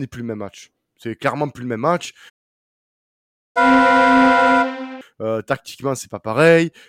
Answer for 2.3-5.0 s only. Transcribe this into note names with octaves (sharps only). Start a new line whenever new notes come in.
C4 B4 F5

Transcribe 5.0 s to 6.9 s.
Euh, tactiquement, c'est pas pareil.